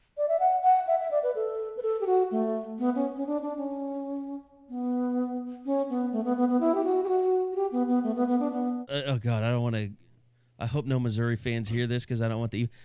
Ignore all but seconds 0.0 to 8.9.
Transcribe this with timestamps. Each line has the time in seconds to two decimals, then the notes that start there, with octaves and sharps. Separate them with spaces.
0.17 D5
0.29 E5
0.40 F#5
0.63 F#5
0.87 E5
1.00 E5
1.11 D5
1.23 B4
1.35 A4
1.77 B4
1.82 A4
2.01 G4
2.07 F#4
2.31 A3
2.79 B3
2.95 C#4
3.16 C#4
3.27 D4
3.42 D4
3.58 C#4
4.69 B3
5.66 C#4
5.89 B3
6.12 A3
6.24 B3
6.37 B3
6.49 B3
6.60 E4
6.75 G4
6.84 F#4
7.04 G4
7.09 F#4
7.52 F#4
7.56 G4
7.72 B3
7.88 B3
8.03 A3
8.16 B3
8.28 B3
8.40 D4
8.52 B3